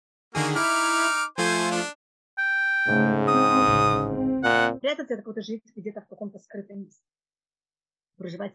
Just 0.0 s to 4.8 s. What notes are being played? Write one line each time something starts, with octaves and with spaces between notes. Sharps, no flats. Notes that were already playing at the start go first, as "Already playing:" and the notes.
D3 D#3 A#3 F#4 G#4
D#4 E4 D6 F6
F3 A3 F4 C5 G#5
D4
G5
G#2 C#3 A3
C4 D#6
A1 D2 C#3
C4
A#2 F#5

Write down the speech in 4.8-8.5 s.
это какой-то жить где-то в каком-то скрытом месте. Проживать